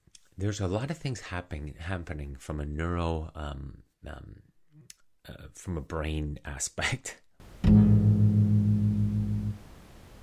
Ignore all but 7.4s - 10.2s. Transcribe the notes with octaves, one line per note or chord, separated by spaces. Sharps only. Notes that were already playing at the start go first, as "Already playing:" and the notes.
A1 G#2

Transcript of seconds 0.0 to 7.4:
there's a lot of things happening happening from a neuro um, um, uh, from a brain aspect.